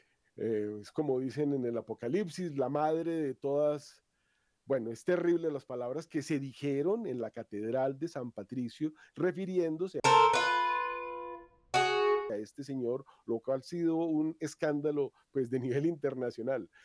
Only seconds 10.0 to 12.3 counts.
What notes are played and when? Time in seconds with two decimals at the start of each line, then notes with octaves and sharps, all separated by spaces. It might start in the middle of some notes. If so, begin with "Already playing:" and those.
10.04 A4 A#4 C5
10.33 F4 B4
11.74 F#4 G#4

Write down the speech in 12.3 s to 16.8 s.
a este señor, lo cual ha sido un escándalo pues de nivel internacional.